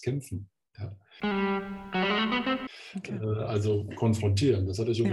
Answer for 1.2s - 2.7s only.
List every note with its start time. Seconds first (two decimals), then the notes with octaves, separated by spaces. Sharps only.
1.23 G#3
1.31 G3
1.94 F#3
2.02 G3
2.10 G#3
2.18 A3
2.32 B3
2.46 C4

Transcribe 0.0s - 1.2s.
kämpfen. Ja.